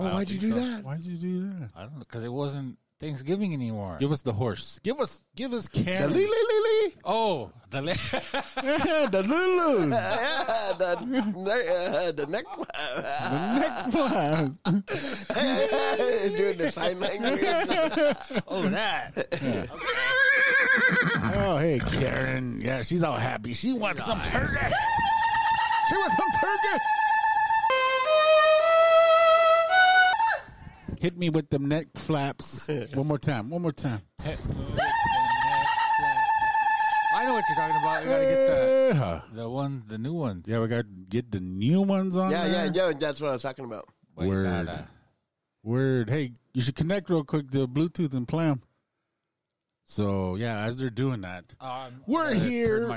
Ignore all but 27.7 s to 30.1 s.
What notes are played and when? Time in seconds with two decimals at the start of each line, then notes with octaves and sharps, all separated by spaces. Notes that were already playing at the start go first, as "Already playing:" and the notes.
Already playing: C5
28.08 D#5
28.63 E5
29.71 F#5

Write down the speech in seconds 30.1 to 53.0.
Hit me with them neck flaps. One more time. One more time. I know what you're talking about. We gotta get the the one, the new ones. yeah we got to get the new ones on Yeah, there. yeah, yeah. That's what I was talking about. Well, Word. gotta- Word. Hey, you should connect real quick to Bluetooth and play 'em. So yeah, as they're doing that, Um, we're I here.